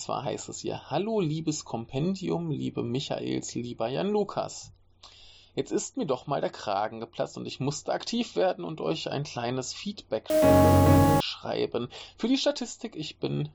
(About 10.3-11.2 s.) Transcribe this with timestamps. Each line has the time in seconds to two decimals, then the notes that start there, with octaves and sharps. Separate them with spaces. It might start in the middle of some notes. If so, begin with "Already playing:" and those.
Already playing: D#4
10.42 F#1 C#4
10.64 F#2
10.86 G#1 C#4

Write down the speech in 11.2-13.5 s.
schreiben. Für die Statistik, ich bin